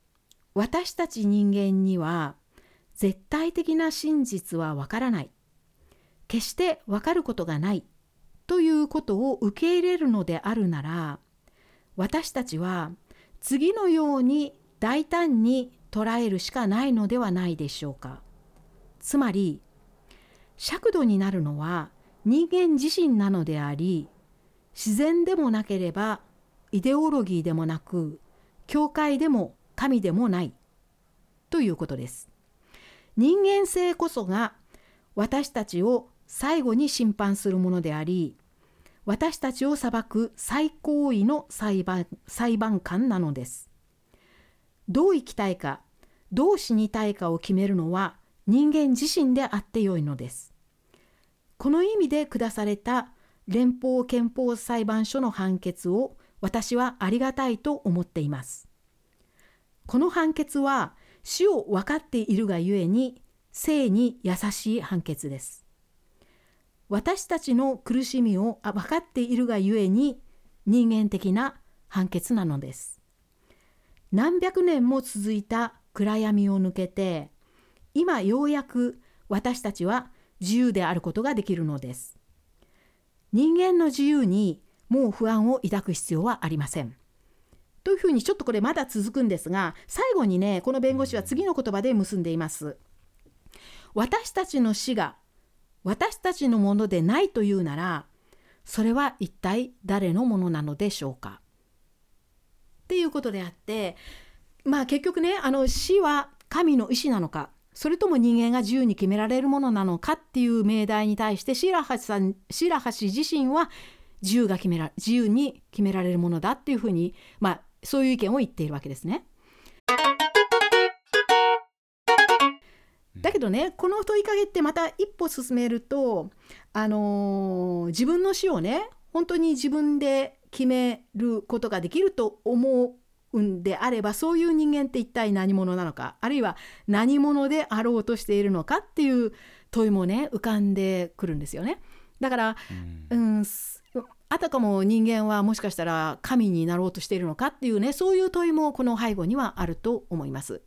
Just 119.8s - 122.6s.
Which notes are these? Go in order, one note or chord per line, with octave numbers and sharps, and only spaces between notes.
B3
D#4
C#4
D#4
G#4 B4
F#4 A#4
G#4
F#4 A#4
G#4 B4
F#4 A#4
F#4 A#4
G#4
F#4 A#4
C#4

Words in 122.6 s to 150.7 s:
だけどねこの問いかけってまた一歩進めると、あのー自分の死をね本当に自分で決めることができると思うんであればそういう人間って一体何者なのかあるいは何者であろうとしているのかっていう問いもね浮かんでくるんですよね。だから、うん、すあたかも人間はもしかしたら神になろうとしているのかっていうねそういう問いもこの背後にはあると思います。